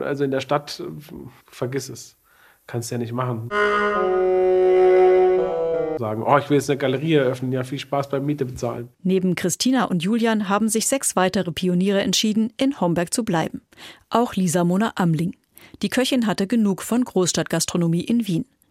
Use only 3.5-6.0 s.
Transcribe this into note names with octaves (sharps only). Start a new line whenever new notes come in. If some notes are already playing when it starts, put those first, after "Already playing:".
Already playing: G#3
F#3
E3
D#3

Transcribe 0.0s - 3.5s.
Also in der Stadt, vergiss es. Kannst ja nicht machen.